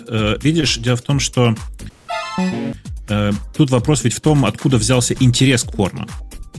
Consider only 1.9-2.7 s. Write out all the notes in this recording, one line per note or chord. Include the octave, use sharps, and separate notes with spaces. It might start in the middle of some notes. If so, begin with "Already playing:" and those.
E5 F5 A5 D#6
A5 C6 E6
F#3 A5 B6 D#7
A#2 C#3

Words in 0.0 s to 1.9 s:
Э, Видишь, дело в том, что